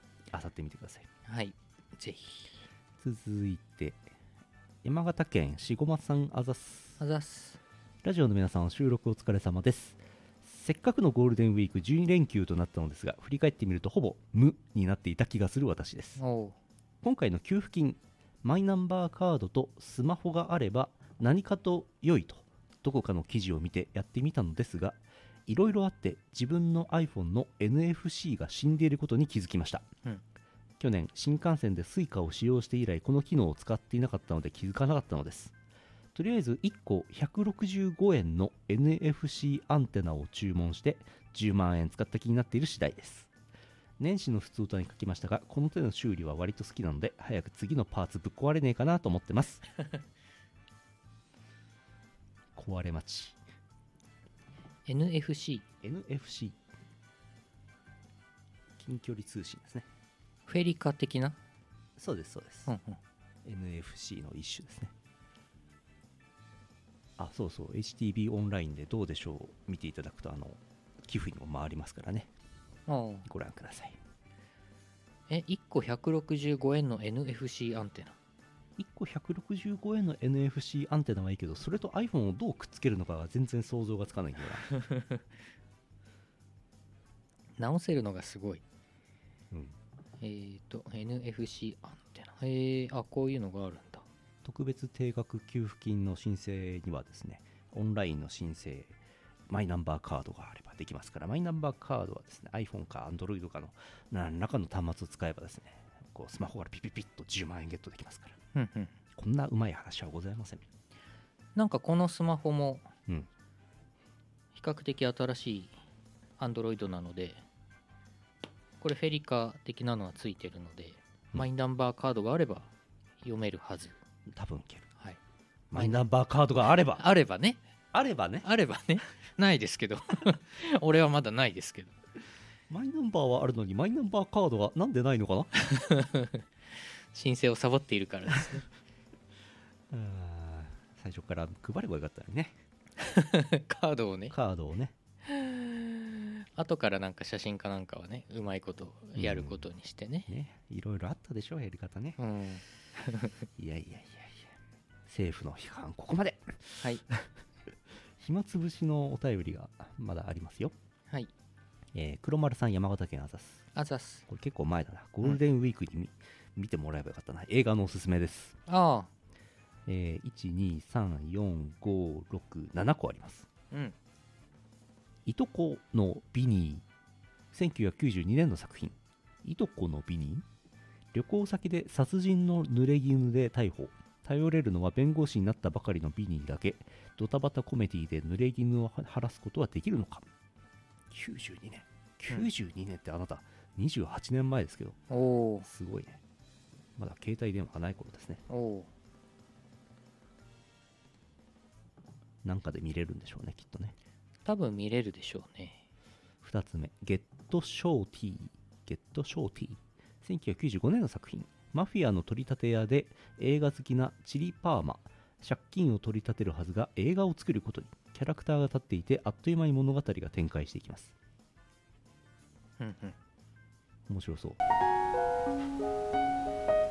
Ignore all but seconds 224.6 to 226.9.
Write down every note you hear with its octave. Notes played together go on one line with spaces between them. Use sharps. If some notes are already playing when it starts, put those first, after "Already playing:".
Already playing: F5 F#5
A#5
F#4 G#5
B4 F5
C#4
G#4 D#5 F#5
C#4 F#5
G#4 D#5 F#5
D#5